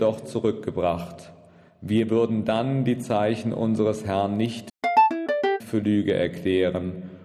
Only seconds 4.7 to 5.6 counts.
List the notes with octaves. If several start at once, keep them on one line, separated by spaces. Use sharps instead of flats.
F5
A5
E4
D5
G4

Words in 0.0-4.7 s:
doch zurückgebracht. Wir würden dann die Zeichen unseres Herrn nicht